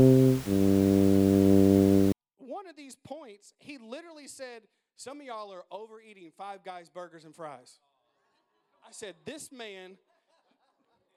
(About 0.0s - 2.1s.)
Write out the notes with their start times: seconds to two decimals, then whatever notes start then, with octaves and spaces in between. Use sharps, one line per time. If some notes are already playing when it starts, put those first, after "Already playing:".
Already playing: C3
0.47 G2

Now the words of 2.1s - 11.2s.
one of these points, he literally said, Some of y'all are overeating Five Guys burgers and fries. I said, This man,